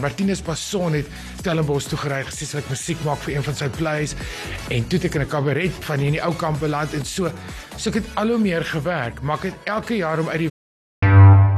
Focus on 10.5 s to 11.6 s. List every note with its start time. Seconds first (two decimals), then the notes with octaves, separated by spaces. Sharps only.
11.02 G2